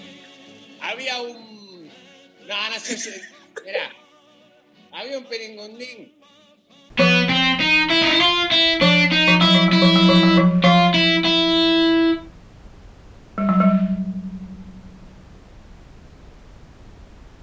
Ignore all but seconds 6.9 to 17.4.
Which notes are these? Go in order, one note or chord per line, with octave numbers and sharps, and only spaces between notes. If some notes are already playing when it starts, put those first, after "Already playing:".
F3 B3
C4
D#4
E4
D#4
E4
F4
E4
F3 D4
D#4
F3
F#3 E4
F3
F#3 E4
F3
F#3
F3
F#3
F3
F3 F4
E4
E4
G3
F#3
G3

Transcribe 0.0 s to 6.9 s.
había un. No, no sé si. Mirá, había un peringundín